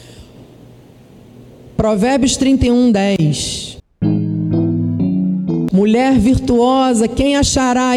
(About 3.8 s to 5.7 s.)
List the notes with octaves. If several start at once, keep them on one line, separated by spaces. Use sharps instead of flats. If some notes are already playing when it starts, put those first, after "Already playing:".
A2 E3 G#3 D#4
G#2 E3 B3 E4
D#3 F#3 C#4
E3 B3 E4 A4